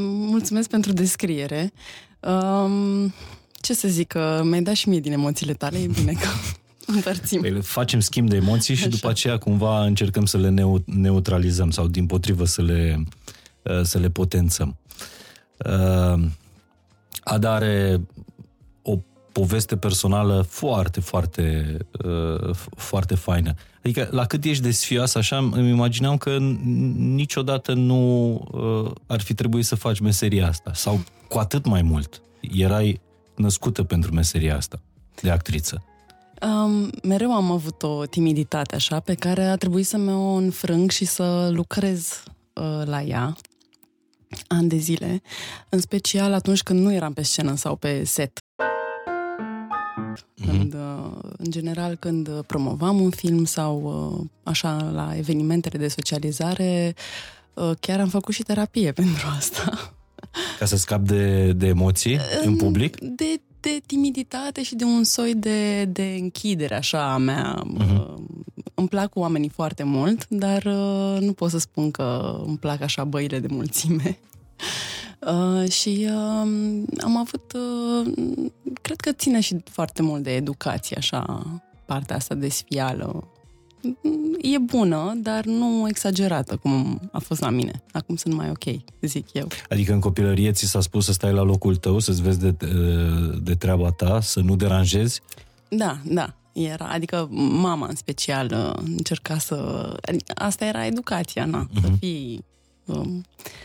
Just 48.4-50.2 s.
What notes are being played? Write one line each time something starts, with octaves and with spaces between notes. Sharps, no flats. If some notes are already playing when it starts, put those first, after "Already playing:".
A#4 C5 D#5 A5 F#6 G6
F4
A3
G#5 D#6 A6
A2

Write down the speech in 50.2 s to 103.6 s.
Mm-hmm. Când, uh, în general, când promovam un film sau uh, așa la evenimentele de socializare, uh, chiar am făcut și terapie pentru asta. Ca să scap de, de emoții în, în public? De de timiditate și de un soi de, de închidere așa a mea. Uh-huh. Îmi plac oamenii foarte mult, dar uh, nu pot să spun că îmi plac așa băile de mulțime. Uh, și uh, am avut, uh, cred că ține și foarte mult de educație, așa, partea asta de sfială e bună, dar nu exagerată, cum a fost la mine. Acum sunt mai ok, zic eu. Adică în copilărie ți s-a spus să stai la locul tău, să-ți vezi de, de treaba ta, să nu deranjezi? Da, da. Era, adică mama în special încerca să... Adică asta era educația, na, uh-huh. să mhm. fii um,